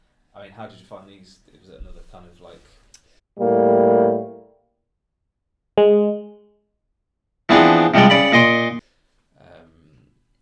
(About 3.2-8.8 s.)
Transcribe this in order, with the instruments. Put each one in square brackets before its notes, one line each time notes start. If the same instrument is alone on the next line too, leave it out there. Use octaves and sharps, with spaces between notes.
[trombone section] A2 G3 A#3
[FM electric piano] G#3
[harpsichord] E3 F3 B3 C4 D4 G#4
C3 F3 G3 G#3 D5
C#3 D5 B5
A#2 D#5 C6 D6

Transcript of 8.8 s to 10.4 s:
um,